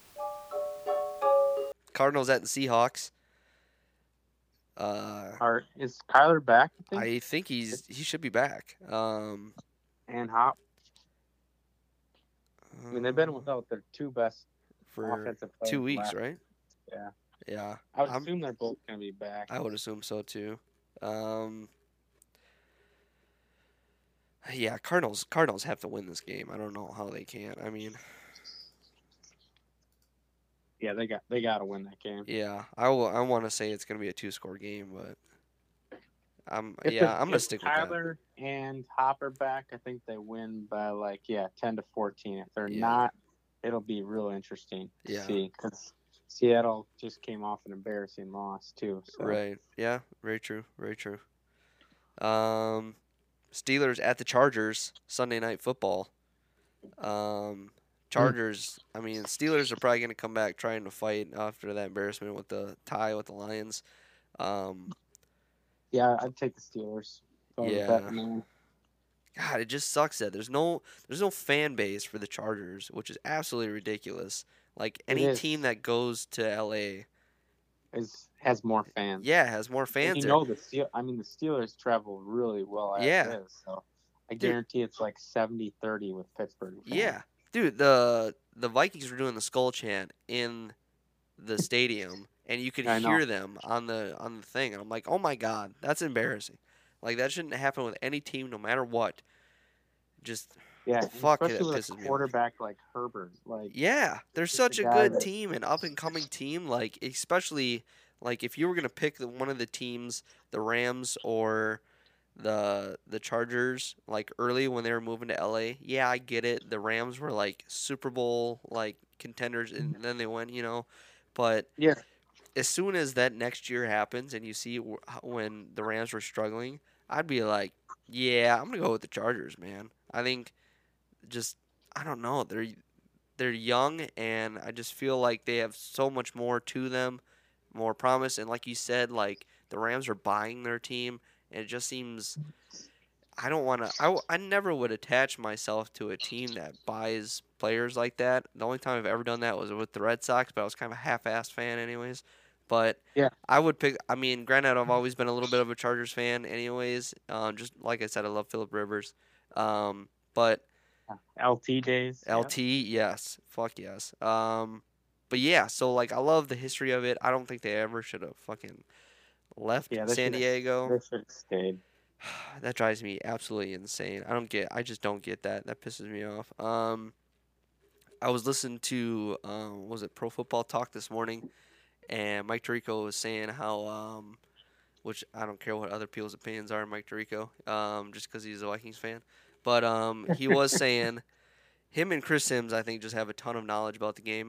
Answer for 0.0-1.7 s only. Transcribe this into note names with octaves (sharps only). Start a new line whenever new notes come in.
D5 G#5 D6
G#4 D5 F#5 C#6 E6
G#4 D5 F#5 C#6 E6
G#4 C#5 G#5 D6
G#4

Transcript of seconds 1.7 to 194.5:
Cardinals at the Seahawks. Uh, Are is Kyler back? I think. I think he's he should be back. Um, and Hop. I mean, they've been without their two best for two weeks, last- right? Yeah. Yeah, I would I'm- assume they're both going to be back. I would assume so too. Um, yeah, Cardinals. Cardinals have to win this game. I don't know how they can't. I mean, Yeah, they got they got to win that game. yeah, I will, I want to say it's gonna be a two score game, but I'm If yeah, I'm gonna stick with that. Kyler and Hopper back. I think they win by like yeah, ten to fourteen. If they're Yeah. not, it'll be real interesting to Yeah. see because Seattle just came off an embarrassing loss too. So. Right. Yeah. Very true. Very true. Um, Steelers at the Chargers Sunday night football. Um, Chargers. I mean, Steelers are probably going to come back trying to fight after that embarrassment with the tie with the Lions. Um, Yeah, I'd take the Steelers. Yeah. God, it just sucks that there's no there's no fan base for the Chargers, which is absolutely ridiculous. Like any team that goes to LA, Is has more fans. yeah, has more And fans. you know the Steel. I mean, the Steelers travel really well. Yeah. Is, so I Dude. guarantee it's like 70-30 with Pittsburgh. fans. Yeah, dude, the the Vikings were doing the skull chant in the stadium, and you could I know. hear them on the on the thing, and I'm like, oh my god, that's embarrassing. Like that shouldn't happen with any team, no matter what. Just yeah. Fuck, it, especially that with a quarterback like Herbert. Like yeah, they're such a a good that- team, an up and coming team. Like especially like if you were gonna pick the, one of the teams, the Rams or the the Chargers, like early when they were moving to LA. Yeah, I get it. The Rams were like Super Bowl like contenders, and mm-hmm. then they went, you know. But Yeah. as soon as that next year happens, and you see when the Rams were struggling, I'd be like, yeah, I'm gonna go with the Chargers, man. I think just I don't know. They're they're young, and I just feel like they have so much more to them, more promise. And like you said, like the Rams are buying their team, and it just seems. I don't want to. I, I never would attach myself to a team that buys players like that. The only time I've ever done that was with the Red Sox, but I was kind of a half-assed fan, anyways. But Yeah. I would pick. I mean, granted, I've always been a little bit of a Chargers fan, anyways. Um, just like I said, I love Philip Rivers. Um, but LT days. yeah. LT, yes, fuck yes. Um, but yeah, so like I love the history of it. I don't think they ever should have fucking left Yeah, San Diego. They should have stayed. that drives me absolutely insane. I don't get. I just don't get that. That pisses me off. Um, I was listening to um, what was it Pro Football Talk this morning, and Mike Tirico was saying how um, which I don't care what other people's opinions are, Mike Tirico, um, just because he's a Vikings fan, but um, he was saying. Him and Chris Sims, I think, just have a ton of knowledge about the game.